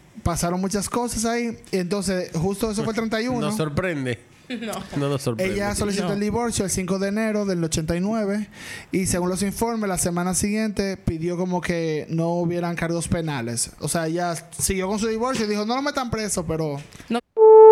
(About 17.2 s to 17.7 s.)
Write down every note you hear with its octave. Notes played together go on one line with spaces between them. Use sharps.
A4